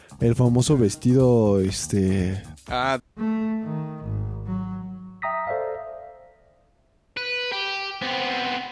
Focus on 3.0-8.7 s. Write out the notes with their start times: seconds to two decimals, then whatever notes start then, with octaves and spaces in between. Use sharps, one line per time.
3.18 A3
3.63 D#3
4.04 G#1
4.46 F#3
5.22 E5 G5 A#5 D#6 A#6 B6
5.47 A4 C5 D5 E5 F5
7.17 B4
7.52 G4
8.02 B3 C4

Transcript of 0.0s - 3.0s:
el famoso vestido, este, Ah,